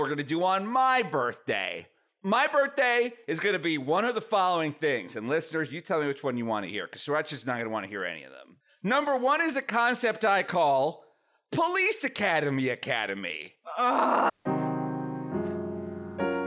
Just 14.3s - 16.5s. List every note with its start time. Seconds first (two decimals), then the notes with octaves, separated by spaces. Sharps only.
14.45 C3 D#3 F#3 C4 D#4
15.32 F#2 F3 G#3
16.18 F#3 C#4 F4 A#4 C#5